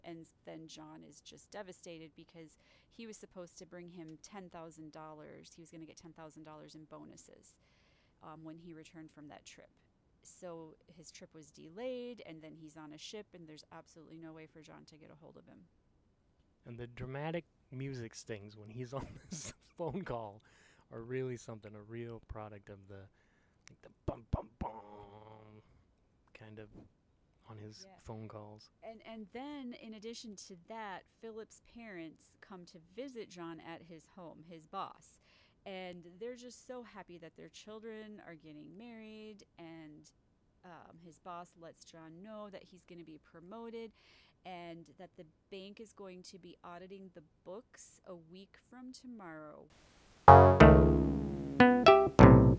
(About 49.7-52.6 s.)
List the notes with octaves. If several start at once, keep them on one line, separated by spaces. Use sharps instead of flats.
F#2 C#3
C#2 D#3 A3
B3
G4 E5
B1 A2 C3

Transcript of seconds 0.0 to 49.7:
And then John is just devastated because he was supposed to bring him $10,000. He was going to get $10,000 in bonuses um, when he returned from that trip. So his trip was delayed, and then he's on a ship, and there's absolutely no way for John to get a hold of him. And the dramatic music stings when he's on this phone call are really something, a real product of the like the bum bum bum kind of on his Yeah. phone calls. And and then in addition to that, Philip's parents come to visit John at his home, his boss. And they're just so happy that their children are getting married and um, his boss lets John know that he's going to be promoted and that the bank is going to be auditing the books a week from tomorrow,